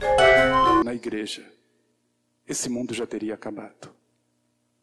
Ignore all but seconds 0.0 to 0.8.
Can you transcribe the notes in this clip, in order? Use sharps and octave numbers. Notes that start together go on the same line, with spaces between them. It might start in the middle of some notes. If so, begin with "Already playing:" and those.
G#4 C5 D5 G#5
C3 G4 A4 E5 F#5 F#6
C4 G#4 F#6
C6
E4 F#4 A4 D5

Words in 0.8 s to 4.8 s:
na igreja, esse mundo já teria acabado